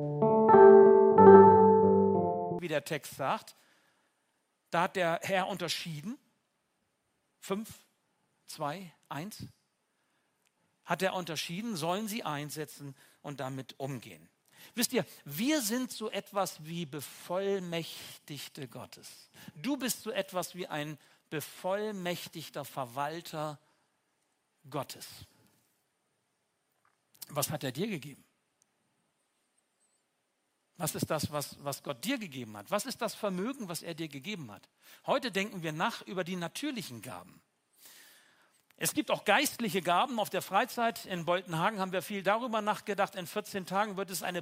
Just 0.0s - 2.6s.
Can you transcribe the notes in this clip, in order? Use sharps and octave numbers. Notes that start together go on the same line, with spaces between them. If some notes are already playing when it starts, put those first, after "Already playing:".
Already playing: D3
A3
A4
A3 G4
A3
G2 A4
G4
A4
G2
G2
F3